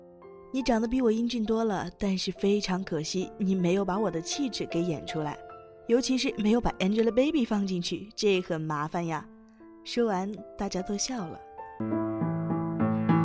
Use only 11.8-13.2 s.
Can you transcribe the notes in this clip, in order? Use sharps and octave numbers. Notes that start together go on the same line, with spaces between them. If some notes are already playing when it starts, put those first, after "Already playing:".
Already playing: A2 E4
E4
E3
E3
A2
E3